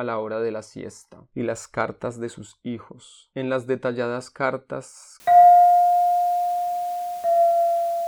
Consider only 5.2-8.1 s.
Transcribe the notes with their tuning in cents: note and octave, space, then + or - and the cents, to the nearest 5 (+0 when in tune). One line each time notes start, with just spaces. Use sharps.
F5 +20
F5 -40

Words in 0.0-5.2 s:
la hora de la siesta y las cartas de sus hijos. En las detalladas cartas